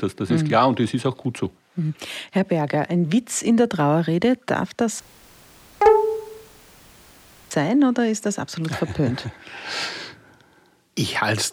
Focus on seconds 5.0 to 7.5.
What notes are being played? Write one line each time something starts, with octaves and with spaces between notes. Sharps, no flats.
G#4 A4